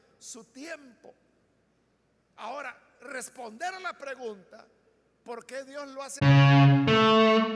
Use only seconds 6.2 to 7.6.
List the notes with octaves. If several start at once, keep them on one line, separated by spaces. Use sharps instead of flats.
C#3
A3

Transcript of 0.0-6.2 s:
su tiempo. Ahora, responder a la pregunta, ¿por qué Dios lo hace